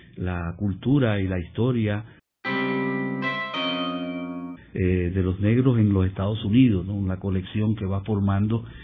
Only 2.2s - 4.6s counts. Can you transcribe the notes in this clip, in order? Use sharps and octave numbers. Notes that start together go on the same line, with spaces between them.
C#2 G3 C4 G4
C5 E5
F2 C#4 A#4 D#5